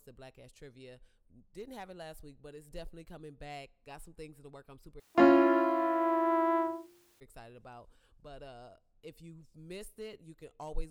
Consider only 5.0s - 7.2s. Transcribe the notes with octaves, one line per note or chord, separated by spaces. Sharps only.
C#4 E4 F4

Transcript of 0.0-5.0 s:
the Black Ass Trivia. Didn't have it last week, but it's definitely coming back. Got some things in the work I'm super